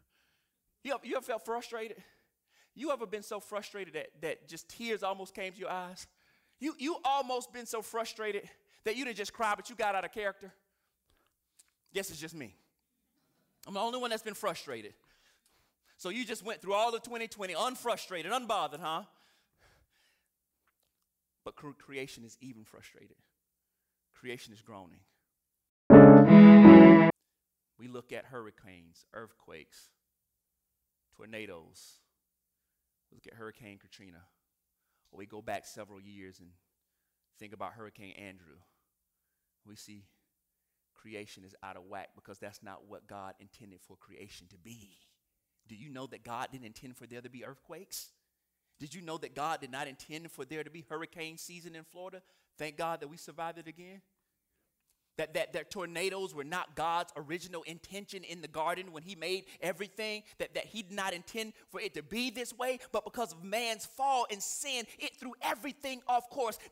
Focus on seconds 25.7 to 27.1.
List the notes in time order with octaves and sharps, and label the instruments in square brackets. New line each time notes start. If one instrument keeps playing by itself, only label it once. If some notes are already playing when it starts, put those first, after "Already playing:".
[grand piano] C#3 G#3 D4 A4
[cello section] E3 G#3
[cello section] E3 [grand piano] F#3 C#4 E4